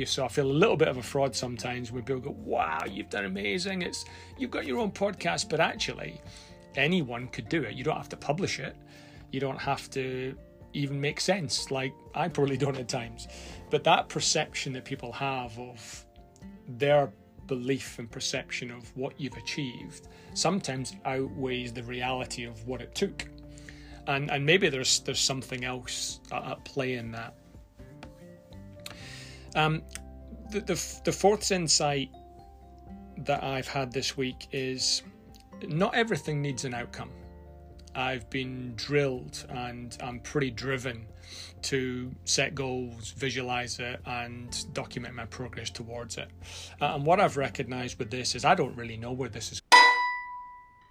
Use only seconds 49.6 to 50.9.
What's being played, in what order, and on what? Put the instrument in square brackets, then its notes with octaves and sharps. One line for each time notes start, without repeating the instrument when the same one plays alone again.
[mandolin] B5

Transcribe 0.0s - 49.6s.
So I feel a little bit of a fraud sometimes when people go, "Wow, you've done amazing! It's you've got your own podcast," but actually anyone could do it. You don't have to publish it. You don't have to even make sense, like I probably don't at times. But that perception that people have of their belief and perception of what you've achieved sometimes outweighs the reality of what it took. And and maybe there's there's something else at play in that. Um, the, the the fourth insight that I've had this week is not everything needs an outcome. I've been drilled and I'm pretty driven to set goals, visualize it, and document my progress towards it. Uh, and what I've recognized with this is I don't really know where this is